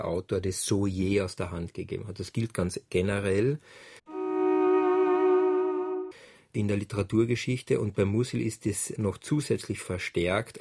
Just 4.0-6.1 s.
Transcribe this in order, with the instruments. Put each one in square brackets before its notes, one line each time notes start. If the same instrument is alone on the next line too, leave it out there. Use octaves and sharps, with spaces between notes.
[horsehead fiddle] D#4 F#4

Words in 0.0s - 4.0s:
Autor das so je aus der Hand gegeben hat. Das gilt ganz generell